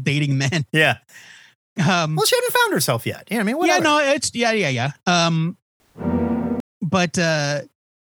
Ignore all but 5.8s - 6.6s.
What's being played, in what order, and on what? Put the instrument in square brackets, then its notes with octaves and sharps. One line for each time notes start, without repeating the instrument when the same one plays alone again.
[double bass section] F2 C3 E3 G3 A#3 B3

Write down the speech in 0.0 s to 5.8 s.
dating men. Yeah. Um Well, she hadn't found herself yet. Yeah, I mean, yeah, whatever. no, it's yeah, yeah, yeah. Um